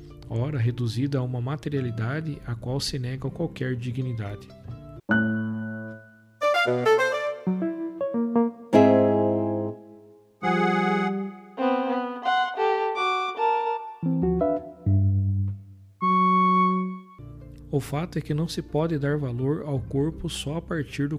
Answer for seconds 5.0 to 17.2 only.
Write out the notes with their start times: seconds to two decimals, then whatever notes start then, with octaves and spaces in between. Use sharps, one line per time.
5.09 A2 F#6
6.42 D5
6.53 F5
6.66 B2
6.85 A4
6.97 C5
7.12 D5
7.47 F#3
7.62 E4
8.01 C#5
8.14 A#3
8.36 A#3
8.73 G#2 C4 E4 G#4 E5
10.43 F3 G3 G#4 F#5
11.57 B3 C4
11.88 B3
12.24 F#5 C6
12.56 G4 A4
12.96 F#4 D6
13.37 A#4 A5
14.03 E3 C4
14.22 D2 F3 F#4
14.41 D4 B4 E5 F5
14.86 G2
16.03 F#3 C#6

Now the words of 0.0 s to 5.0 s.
ora reduzida a uma materialidade a qual se nega qualquer dignidade.